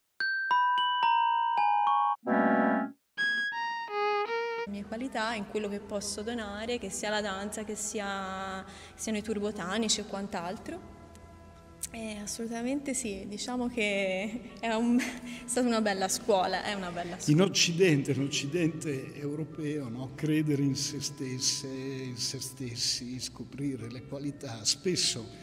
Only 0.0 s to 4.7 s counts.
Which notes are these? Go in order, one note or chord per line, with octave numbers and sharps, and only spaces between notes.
G6
B5
F#7
A#5
G#5
C#6
B2 G3 A3 A#3 C4 C#4
G#6
A#5
G#4
A#4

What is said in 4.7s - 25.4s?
mie qualità, in quello che posso donare, che sia la danza, che sia, siano i turbotanici o quant'altro. Eh, assolutamente sì, diciamo che è, un, è, stata una bella scuola, è una bella scuola. In Occidente, in Occidente europeo, no? credere in se stesse, in se stessi, scoprire le qualità, spesso